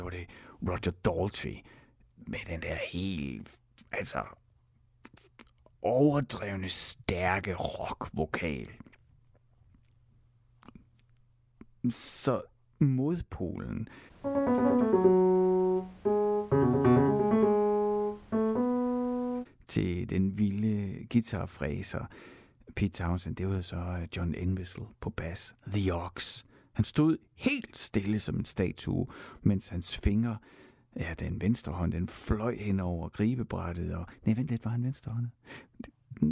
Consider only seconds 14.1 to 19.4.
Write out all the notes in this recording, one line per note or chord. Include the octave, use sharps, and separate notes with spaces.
C#4
C#4
B3
B3
C#4
B3
A3
F#3
F#3
G#3
C#3
B2
C#3
B2
C#3
G#3
G#3
A3
G#3
A3
B3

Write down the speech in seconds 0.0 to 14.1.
så var det Roger Daltrey, med den der helt altså overdrevne stærke rockvokal. Så modpolen